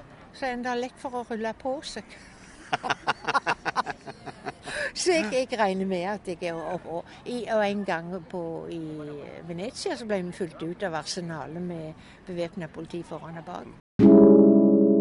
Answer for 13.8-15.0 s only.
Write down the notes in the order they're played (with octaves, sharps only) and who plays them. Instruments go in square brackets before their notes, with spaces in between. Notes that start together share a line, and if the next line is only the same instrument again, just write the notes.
[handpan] G3 G#3 C#4 D#4 E4